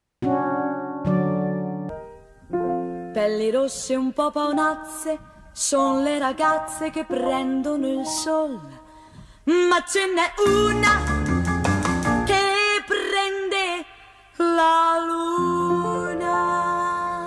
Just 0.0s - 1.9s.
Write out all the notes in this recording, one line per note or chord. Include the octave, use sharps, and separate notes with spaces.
C#4 D4 F#4
D3 F#3 D5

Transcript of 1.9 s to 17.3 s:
pelli rosse un po' paonazze, son le ragazze che prendono il sol, ma ce n'è una che prende la luna,